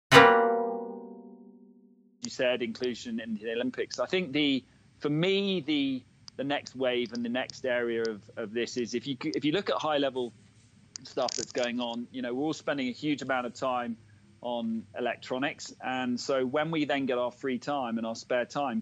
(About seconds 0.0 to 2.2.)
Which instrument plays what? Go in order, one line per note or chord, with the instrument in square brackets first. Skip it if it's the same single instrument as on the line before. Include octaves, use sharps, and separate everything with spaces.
[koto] G3 A#3 B3 C#4 F4 F#4